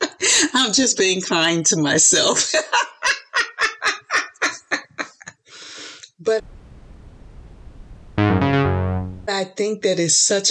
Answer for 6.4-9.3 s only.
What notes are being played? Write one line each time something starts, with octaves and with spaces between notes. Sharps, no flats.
G#2
F#2
C#3
C#3
F#2